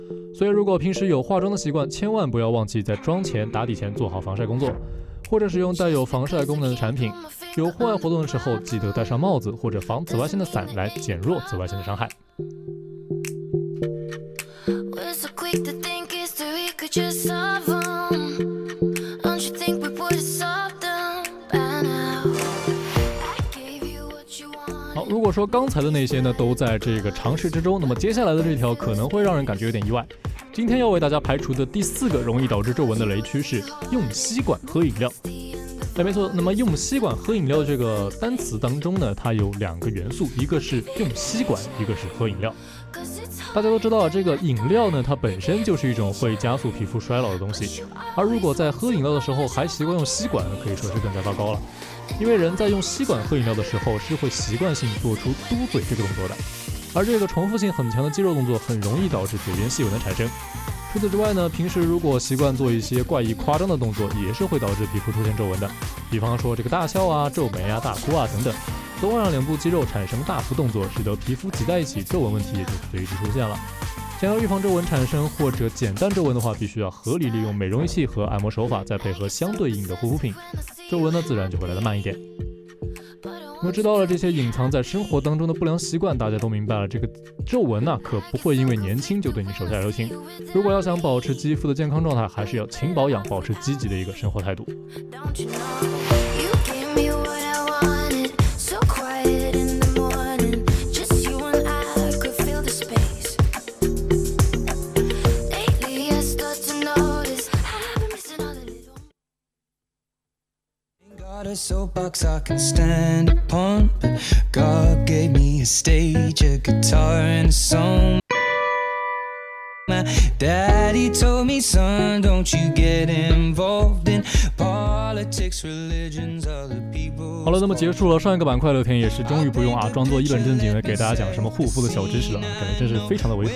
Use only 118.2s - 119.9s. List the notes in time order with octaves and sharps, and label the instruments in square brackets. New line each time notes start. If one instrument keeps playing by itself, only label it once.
[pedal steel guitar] B4 D5 [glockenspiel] D6 B6 D7